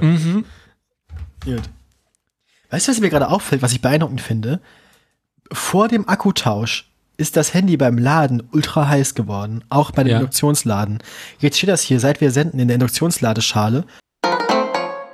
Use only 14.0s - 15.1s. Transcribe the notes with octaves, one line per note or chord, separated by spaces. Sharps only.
F3 A#4
B4
A#4
A3 C4 C5
F3 C#5